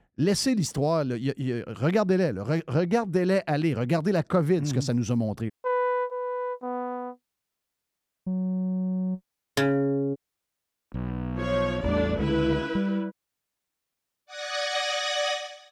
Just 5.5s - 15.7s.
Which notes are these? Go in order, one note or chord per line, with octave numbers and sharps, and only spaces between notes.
B4
B4
B3
F#3
C#3
B1
F3 C#5
A1 E2 G3 A3 D4 D5
C#2 D3 G#3 E4 B4
G3
D5 F#5 D#6 F#6 G#6 A#6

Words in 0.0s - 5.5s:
laissez l'histoire, regardez-les, regardez-les aller, regardez la COVID, ce que ça nous a montré.